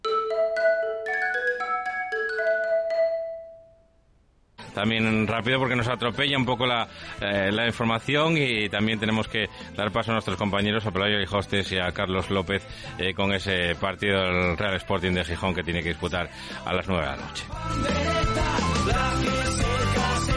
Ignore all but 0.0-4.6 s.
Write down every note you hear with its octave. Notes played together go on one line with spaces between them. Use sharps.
A4 E6
E5
E5 F#6
A4
F#5 A6
G#6
F#6
B4 G#6
G#6
F#5 E6
F#5 G#6
A4 G#6
F#6
E5
F#6
E5
E5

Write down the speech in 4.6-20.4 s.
también rápido porque nos atropella un poco la, eh, la información y también tenemos que dar paso a nuestros compañeros, a Pelayo y Hostes y a Carlos López eh, con ese partido del Real Sporting de Gijón que tiene que disputar a las nueve de la noche.